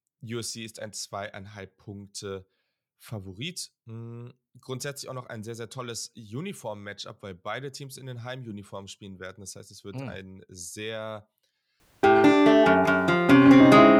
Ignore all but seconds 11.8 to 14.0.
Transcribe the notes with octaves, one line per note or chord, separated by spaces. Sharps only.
A2 G4
D4
A3
F#2
F#2
F3
C3 C#4
C#4
C4
D#4
G#3 E4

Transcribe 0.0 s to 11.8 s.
USC ist ein zweieinhalb Punkte Favorit. Hm, grundsätzlich auch noch ein sehr, sehr tolles Uniform-Matchup, weil beide Teams in den Heimuniformen spielen werden. Das heißt, es wird mhm. ein sehr,